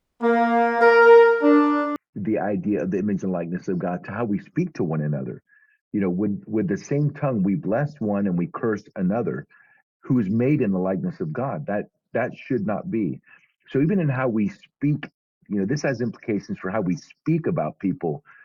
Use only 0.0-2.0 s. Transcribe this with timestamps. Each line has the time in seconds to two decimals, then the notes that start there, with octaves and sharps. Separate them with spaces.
0.22 A#3
0.80 A#4
1.42 D4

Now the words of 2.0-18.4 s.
the idea of the image and likeness of God to how we speak to one another. You know, with with the same tongue we bless one and we curse another who is made in the likeness of God. That that should not be. So even in how we speak, you know, this has implications for how we speak about people,